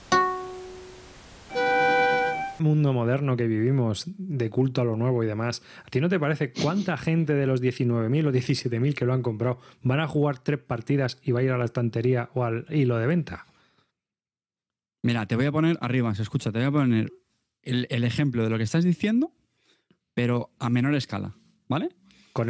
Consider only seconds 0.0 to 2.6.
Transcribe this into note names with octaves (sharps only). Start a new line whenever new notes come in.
F#4
B4 G5